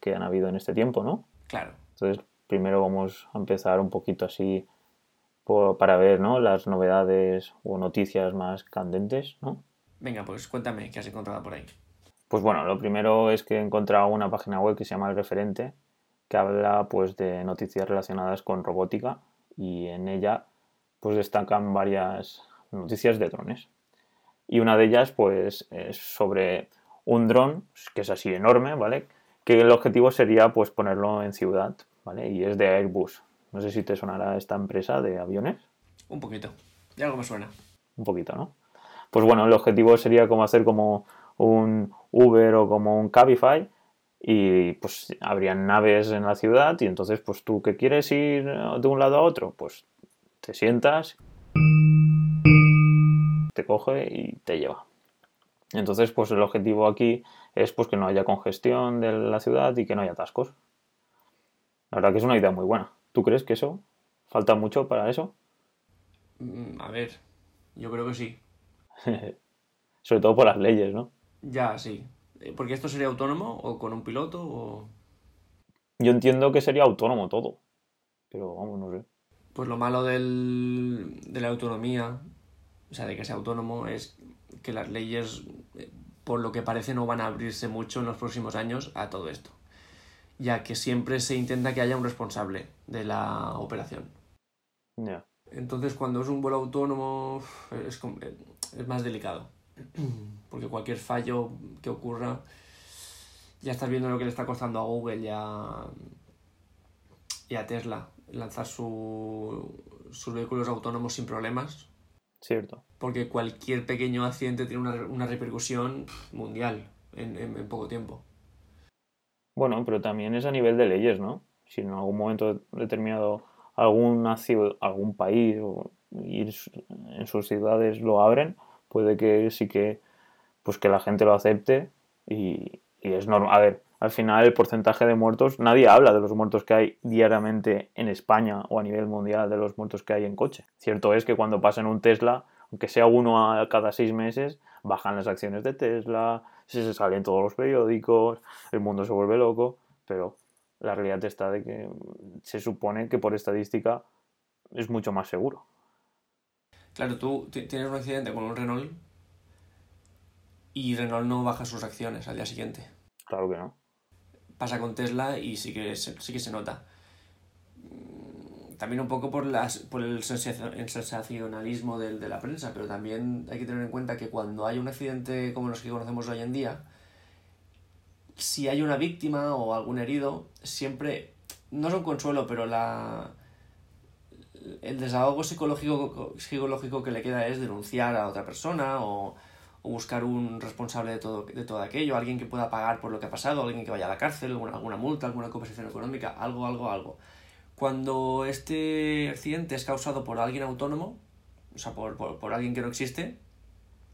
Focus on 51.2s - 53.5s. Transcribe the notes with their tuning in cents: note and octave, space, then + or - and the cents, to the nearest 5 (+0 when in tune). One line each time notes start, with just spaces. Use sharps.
D#3 -10
D#3 -35